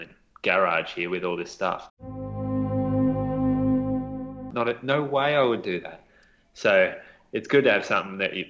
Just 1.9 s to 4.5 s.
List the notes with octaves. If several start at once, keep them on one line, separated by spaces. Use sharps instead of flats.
G#1 C4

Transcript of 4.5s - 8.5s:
Not a, no way I would do that. So it's good to have something that